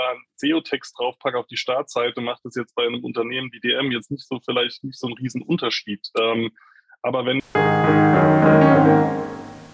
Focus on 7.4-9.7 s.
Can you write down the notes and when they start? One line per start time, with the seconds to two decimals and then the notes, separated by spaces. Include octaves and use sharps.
7.55 G#2 D#3 G#4
7.84 G#2 D#3
8.13 F#2 D#3
8.42 F#2 D#3 G#3
8.52 A#3
8.61 C#4
8.71 G#2 D#3 C4
8.86 A#3